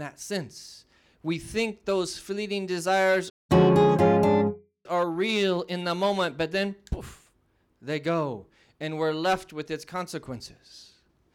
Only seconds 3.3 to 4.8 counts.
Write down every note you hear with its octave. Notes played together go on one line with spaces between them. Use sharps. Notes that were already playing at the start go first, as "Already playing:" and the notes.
D3 F3 G#3 C#4 F#4
G#4
G#2 F3 G#3 C#4 F4
D4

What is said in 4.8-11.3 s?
are real in the moment, but then poof, they go, and we're left with its consequences.